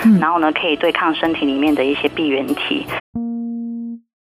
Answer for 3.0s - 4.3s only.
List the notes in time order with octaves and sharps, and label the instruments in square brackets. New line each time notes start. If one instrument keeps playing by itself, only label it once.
[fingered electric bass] A#3